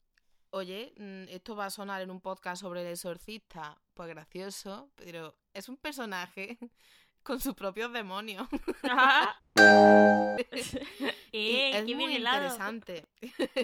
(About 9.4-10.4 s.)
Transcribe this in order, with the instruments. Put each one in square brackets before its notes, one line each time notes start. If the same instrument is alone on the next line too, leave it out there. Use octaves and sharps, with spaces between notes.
[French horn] G#2 [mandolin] G5